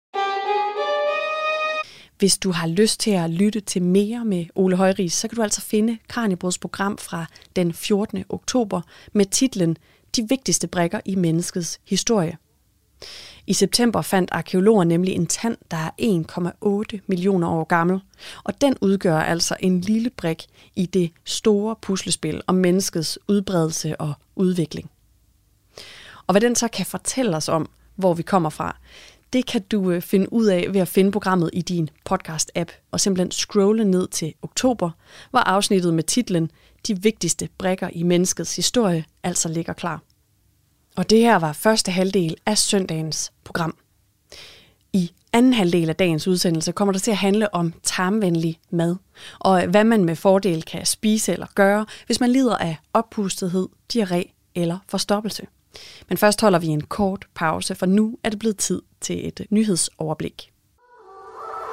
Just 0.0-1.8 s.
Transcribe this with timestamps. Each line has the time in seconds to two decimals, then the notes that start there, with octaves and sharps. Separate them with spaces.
0.15 G4
0.46 G#4
0.77 D5
1.09 D#5